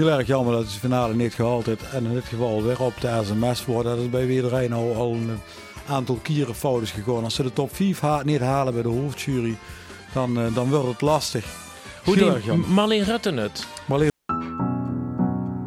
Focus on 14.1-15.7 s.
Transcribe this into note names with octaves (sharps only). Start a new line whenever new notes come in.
E2 E6
B2 F#3 C#4
E2
B2 F#3 C#4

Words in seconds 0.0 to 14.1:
heel erg jammer dat ze de finale niet gehaald heeft. En in dit geval weer op de SMS voor. Dat is bij iedereen al, al een aantal keren fout is gegaan. Als ze de top 5 ha niet halen bij de hoofdjury, dan, dan wordt het lastig. hoe die. Marleen Rutte het. Marleen